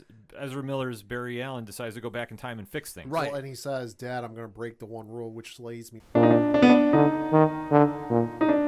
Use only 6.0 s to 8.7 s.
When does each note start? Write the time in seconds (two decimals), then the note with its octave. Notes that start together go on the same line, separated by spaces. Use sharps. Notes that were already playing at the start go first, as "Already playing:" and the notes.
6.15 A#2 D4
6.23 D#4
6.31 D4
6.54 D4
6.62 B3
6.69 D4
6.93 D3 D#4
7.32 D#3
7.71 D3
8.10 A#2
8.41 D#4
8.49 D4